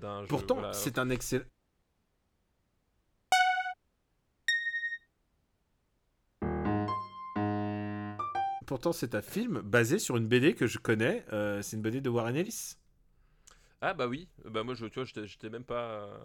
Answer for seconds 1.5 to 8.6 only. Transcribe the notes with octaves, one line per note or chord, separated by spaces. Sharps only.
F#5
A#6
D#1
G#2
C6
G#2
D6
G5